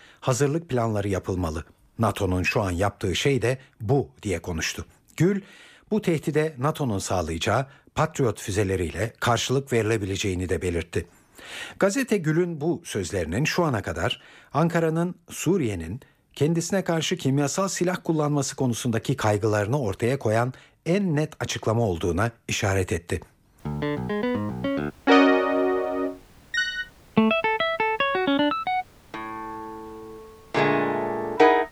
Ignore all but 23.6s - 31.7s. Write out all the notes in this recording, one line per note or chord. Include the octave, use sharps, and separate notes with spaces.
D2
D3
B1
G#3
B3
G#2
B1
C#4
D2
C#4 F#4 A#4 D5 D#5
F#6 A#6
A3
E5
A4
E5
A4
C#5
F#4
C#4
D4
E6
F#5
A2
A#2 D3 G#3 A3
D#4 E4 G#4 A#4 F#5